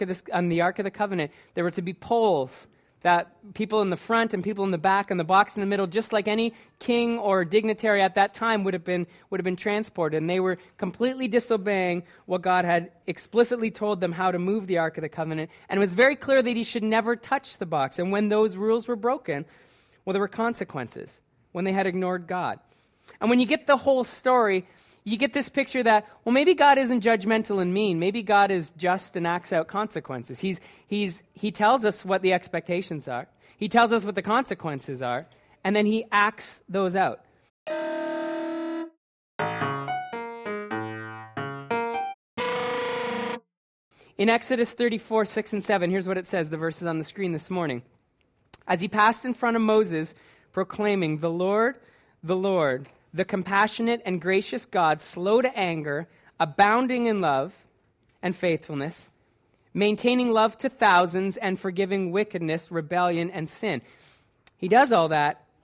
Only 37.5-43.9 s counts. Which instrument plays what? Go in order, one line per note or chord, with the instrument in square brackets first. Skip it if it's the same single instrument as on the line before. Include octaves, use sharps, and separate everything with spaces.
[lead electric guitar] E4 D#5
[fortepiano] A1
C#3
F#5
A#3
G#3
A2
C#3
A#3
G5
[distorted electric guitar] A#3 B4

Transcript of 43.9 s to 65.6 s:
In Exodus 34, 6 and 7, here's what it says, the verses on the screen this morning. As he passed in front of Moses, proclaiming, The Lord, the Lord, the compassionate and gracious God, slow to anger, abounding in love and faithfulness maintaining love to thousands, and forgiving wickedness, rebellion, and sin. He does all that,